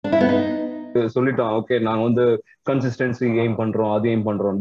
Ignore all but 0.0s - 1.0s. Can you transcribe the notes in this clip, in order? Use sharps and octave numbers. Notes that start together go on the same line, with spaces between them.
D4
E4
B3
D#4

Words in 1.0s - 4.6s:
சொல்லிட்டான் okay நாங்க வந்து consistency aim பண்றோம் அது aim பண்றோம்.